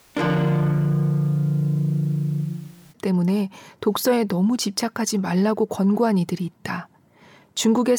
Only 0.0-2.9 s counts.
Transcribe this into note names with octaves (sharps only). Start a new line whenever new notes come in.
D3 F3 A#3 D4